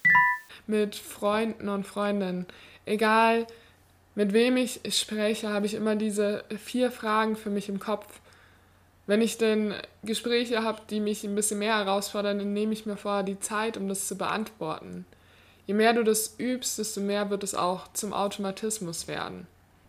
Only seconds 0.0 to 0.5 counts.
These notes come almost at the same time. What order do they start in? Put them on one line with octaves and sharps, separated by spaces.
B6 A6 B5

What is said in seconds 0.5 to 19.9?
mit Freunden und Freundinnen. Egal mit wem ich spreche, habe ich immer diese vier Fragen für mich im Kopf. Wenn ich denn Gespräche habe, die mich ein bisschen mehr herausfordern, dann nehme ich mir vorher die Zeit, um das zu beantworten je mehr du das übst, desto mehr wird es auch zum Automatismus werden.